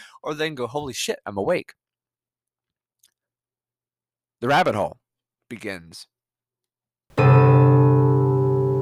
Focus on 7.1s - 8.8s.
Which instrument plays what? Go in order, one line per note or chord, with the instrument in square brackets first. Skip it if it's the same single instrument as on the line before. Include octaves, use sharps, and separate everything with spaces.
[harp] G1 C3 A4 D#7